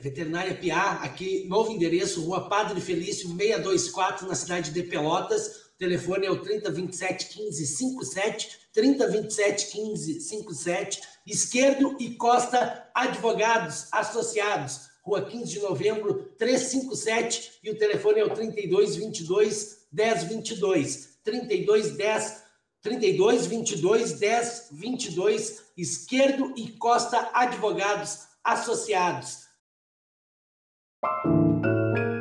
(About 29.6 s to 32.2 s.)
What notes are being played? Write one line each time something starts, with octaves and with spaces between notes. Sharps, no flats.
D#5 F5 C6 D6 E6
D#2 A2 D3 E3
A2 F#4 C#5 F6 F#6 E7
A#3 G#4 G#6 D#7